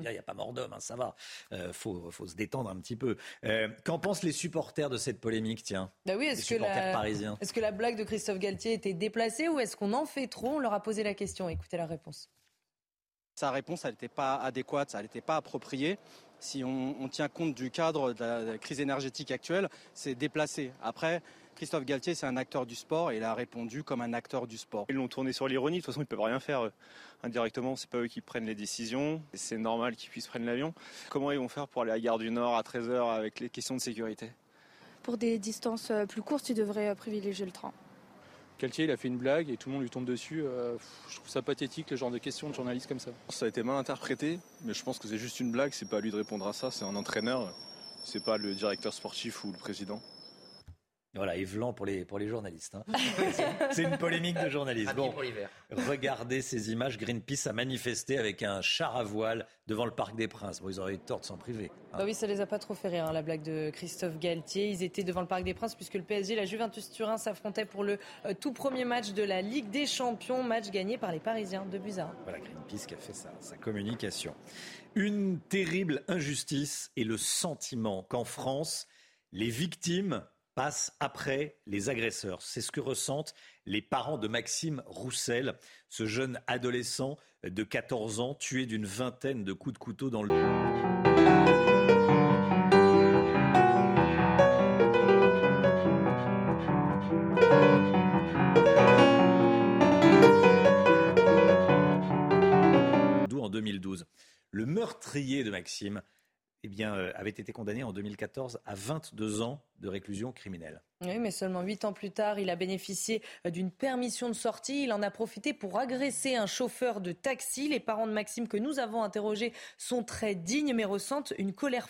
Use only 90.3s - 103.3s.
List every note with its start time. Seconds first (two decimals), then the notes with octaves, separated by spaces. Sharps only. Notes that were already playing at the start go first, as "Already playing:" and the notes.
Already playing: E2 G4
90.42 B2 G3
90.63 A#2
90.84 F#3
91.05 E2 G4
91.17 E4
91.25 D3 F#3 F#4
91.46 A#2 B4
91.67 G3 B4
91.88 G2 A#4
92.08 D3 F#3
92.29 G2
92.51 F#3
92.72 G2 G4
92.93 E3 G3
93.14 E2
93.34 C#3 G3
93.55 A#2 F#4
93.76 G3
93.97 E2
94.18 B2 F#3
94.39 B2 C#5
94.59 G3
94.80 A#2 A#4
94.94 B4
95.02 G3
95.08 G4
95.22 F#2 B4
95.43 C#3 G3 B4
95.64 F#2 C#5
95.85 C#3 E3 G3
96.06 B2
96.26 G3
96.48 E2
96.68 D3 F#3
96.89 G2
97.10 E3 G3
97.30 F#2
97.37 B4
97.41 A#4
97.51 D3 C#5
97.55 G3
97.62 B4
97.72 G2
97.94 F#3
98.13 E2
98.35 C#3 F#3
98.56 E2 A#4
98.66 C#5
98.76 B2 G3 C#5
98.87 B4
98.98 A#2 C#4
99.19 F#3
99.40 A#2
99.61 G3
99.80 F#2 D4
99.92 D4
100.02 D3 G3 E4
100.12 G4
100.22 G2 A#4
100.43 F#3 B4
100.65 G2 C#5
100.85 E3 G3 B4
101.06 F#2
101.17 A#4
101.26 E3 G3 C#5
101.37 B4
101.48 F#2 C#5
101.68 D3 F#3 B4
101.90 F#2
102.10 D3 F#3
102.31 F#2 G4
102.42 G4
102.52 D3 F#3 F#4
102.63 E4
102.73 B2 C#4
102.93 G3 D4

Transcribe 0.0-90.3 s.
Il n'y a pas mort d'homme, hein, ça va. Il euh, faut, se détendre un petit peu. Euh, qu'en pensent les supporters de cette polémique, tiens? Bah oui, est-ce que, la... est-ce que la blague de Christophe Galtier était déplacée ou est-ce qu'on en fait trop? On leur a posé la question. Écoutez la réponse. Sa réponse, elle n'était pas adéquate, elle n'était pas appropriée si on, tient compte du cadre de la, crise énergétique actuelle, c'est déplacé. Après, Christophe Galtier, c'est un acteur du sport et il a répondu comme un acteur du sport. Ils l'ont tourné sur l'ironie, de toute façon, ils ne peuvent rien faire indirectement, c'est pas eux qui prennent les décisions, c'est normal qu'ils puissent prendre l'avion. Comment ils vont faire pour aller à la gare du Nord à 13h avec les questions de sécurité? Pour des distances euh, plus courtes, ils devraient euh, privilégier le train. Galtier, il a fait une blague et tout le monde lui tombe dessus. Euh, je trouve ça pathétique, le genre de questions de journalistes comme ça. Ça a été mal interprété, mais je pense que c'est juste une blague. C'est pas à lui de répondre à ça, c'est un entraîneur. C'est pas le directeur sportif ou le président. Voilà, Yvelan pour les, pour les journalistes. Hein. C'est une polémique de journalistes. Bon, regardez ces images. Greenpeace a manifesté avec un char à voile devant le Parc des Princes. Bon, ils auraient eu tort de s'en priver. Hein. Bah oui, ça les a pas trop fait rire, hein, la blague de Christophe Galtier. Ils étaient devant le Parc des Princes puisque le PSG, la Juventus Turin s'affrontaient pour le euh, tout premier match de la Ligue des Champions, match gagné par les Parisiens de Buzyn. Voilà, Greenpeace qui a fait sa, sa communication. Une terrible injustice et le sentiment qu'en France, les victimes passe après les agresseurs. C'est ce que ressentent les parents de Maxime Roussel, ce jeune adolescent de 14 ans tué d'une vingtaine de coups de couteau dans le